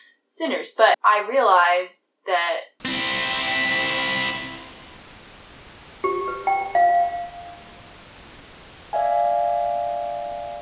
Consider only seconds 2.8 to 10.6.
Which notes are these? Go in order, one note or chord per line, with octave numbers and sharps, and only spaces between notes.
C4 E4
G4
B4
G5
F5
D5 E5 F5 G#5